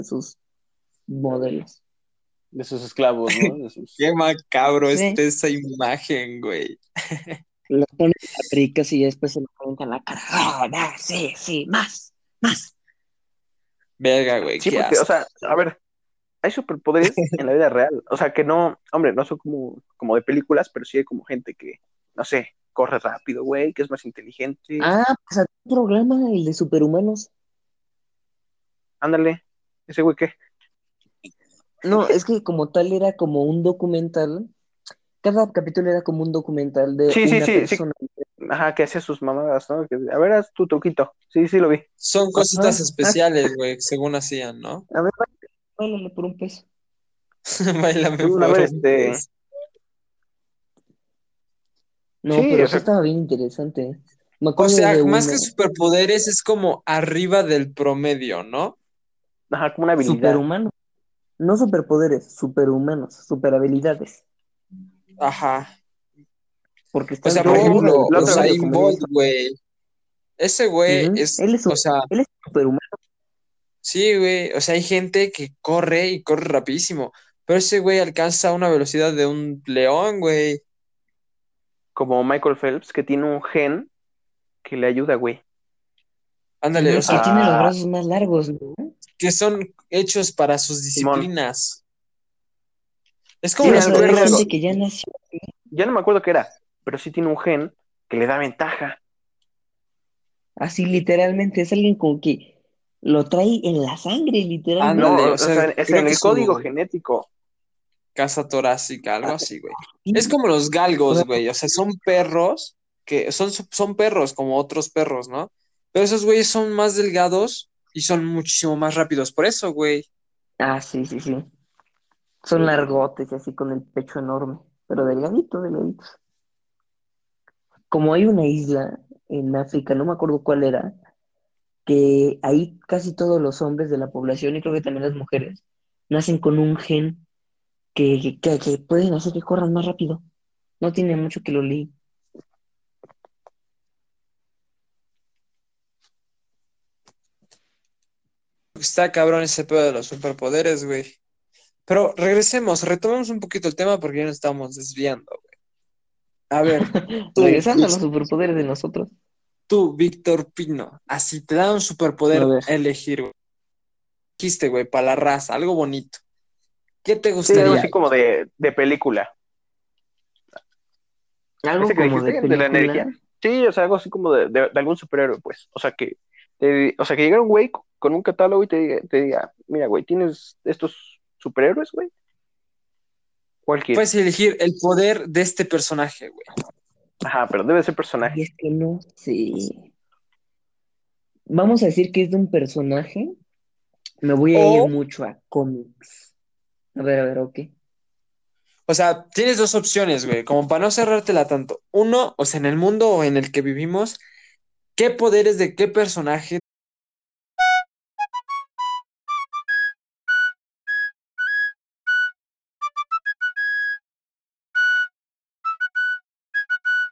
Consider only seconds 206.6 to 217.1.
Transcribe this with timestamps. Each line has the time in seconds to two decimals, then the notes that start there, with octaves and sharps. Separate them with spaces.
207.59 F#5
208.19 G#5
208.34 B5
208.49 C#6
208.79 B5
209.28 D6
209.38 C#6
209.53 D6
209.68 G#6
210.28 F#6
210.88 G#6
211.38 F#6
211.47 G#6
212.07 F#6
212.82 D6
212.96 D6
213.11 E6
213.26 G#6
213.41 F#6
213.57 G#6
214.75 F#6
215.65 E6
215.81 F#6
215.96 F#6
216.55 G#6
216.70 F#6
216.85 F#6